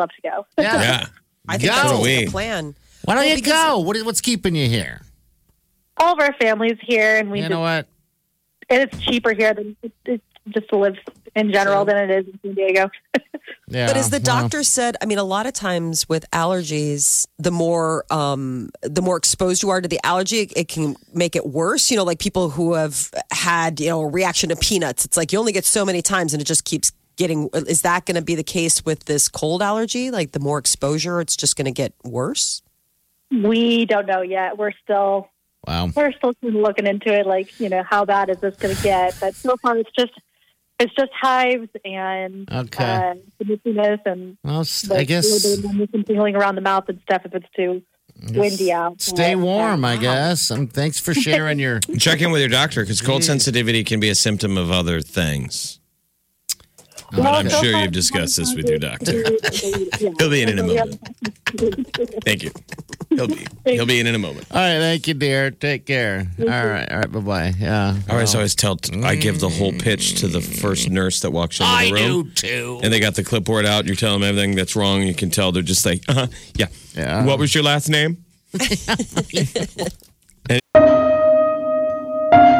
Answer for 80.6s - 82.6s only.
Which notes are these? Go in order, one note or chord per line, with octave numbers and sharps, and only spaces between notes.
D#5
F5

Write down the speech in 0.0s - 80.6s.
love to go. Yeah. I think Go. that's a We. plan. Why don't Well, you go? What is, what's keeping you here? All of our families here, and we You just know what? and it's cheaper here than just to live in general than it is in San Diego. Yeah. But as the well, doctor said, I mean, a lot of times with allergies, the more um, the more exposed you are to the allergy, it, it can make it worse. You know, like people who have had you know a reaction to peanuts. It's like you only get so many times, and it just keeps getting. Is that going to be the case with this cold allergy? Like the more exposure, it's just going to get worse. we don't know yet. We're still Wow. we're still looking into it. Like you know, how bad is this going to get? But so far, it's just it's just hives and Okay. uh, the itchiness and Well, like, I guess the numbness tingling around the mouth and stuff if it's too windy out. stay warm. I guess. Um, thanks for sharing your. Check in with your doctor because cold sensitivity can be a symptom of other things. But I'm so sure you've discussed this with your doctor. He'll be in in a moment. Thank you. He'll be he'll be in in a moment. All right, thank you, dear. Take care. All right, all right, bye bye. Yeah. All right, well. so I always always tell I give the whole pitch to the first nurse that walks into the room. I room. do too. And they got the clipboard out. You're telling them everything that's wrong. You can tell they're just like, uh-huh, yeah. Yeah. What was your last name? and